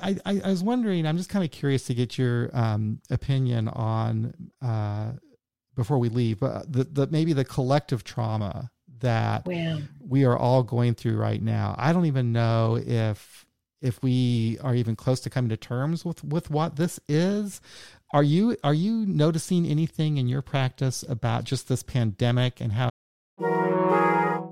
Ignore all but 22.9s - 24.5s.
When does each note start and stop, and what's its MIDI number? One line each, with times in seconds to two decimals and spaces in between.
23.41 24.47 52
23.41 24.47 54
23.41 23.71 70
23.89 24.34 68
23.89 24.34 70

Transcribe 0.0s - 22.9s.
I, I I was wondering. I'm just kind of curious to get your um, opinion on uh, before we leave uh, the the maybe the collective trauma that we are all going through right now. I don't even know if if we are even close to coming to terms with with what this is. Are you are you noticing anything in your practice about just this pandemic and how